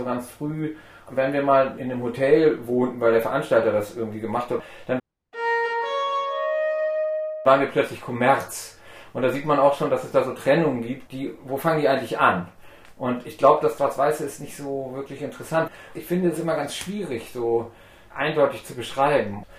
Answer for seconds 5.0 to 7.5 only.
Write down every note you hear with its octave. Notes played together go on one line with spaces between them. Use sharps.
A#4
C#5
D#5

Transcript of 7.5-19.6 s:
waren wir plötzlich Kommerz. Und da sieht man auch schon, dass es da so Trennungen gibt, die, wo fangen die eigentlich an? Und ich glaube, das Schwarz-Weiße ist nicht so wirklich interessant. Ich finde es immer ganz schwierig, so eindeutig zu beschreiben.